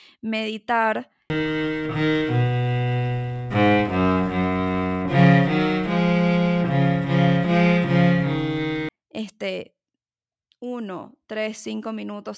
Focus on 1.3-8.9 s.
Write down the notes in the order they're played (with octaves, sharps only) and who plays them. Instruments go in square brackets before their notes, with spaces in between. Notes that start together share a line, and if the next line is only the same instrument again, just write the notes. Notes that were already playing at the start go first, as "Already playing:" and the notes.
Already playing: [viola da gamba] D#3
D#3
B2
G#2
F#2
F#2
C#3 F3
D#3 F#3
F3 G#3
C#3 F3
C#3 F3
F3 G#3
C#3 F3
D#3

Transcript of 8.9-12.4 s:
este, uno, tres, cinco minutos.